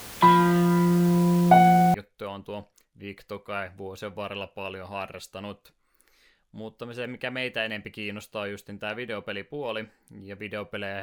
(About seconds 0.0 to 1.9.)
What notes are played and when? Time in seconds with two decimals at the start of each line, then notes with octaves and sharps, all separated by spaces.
0.22 F3 B5
1.51 F#5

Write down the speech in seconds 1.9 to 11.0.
juttuja on tuo Victokai vuosien varrella paljon harrastanut. Mutta se, mikä meitä enempi kiinnostaa, on just tämä videopelipuoli. Ja videopelejä